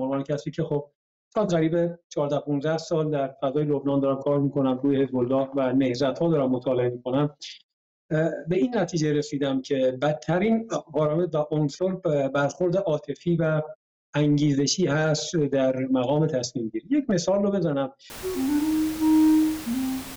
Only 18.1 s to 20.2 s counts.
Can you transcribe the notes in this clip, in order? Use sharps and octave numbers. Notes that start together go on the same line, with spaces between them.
F#4
C4
D4
D#4
D#4
A#3
C4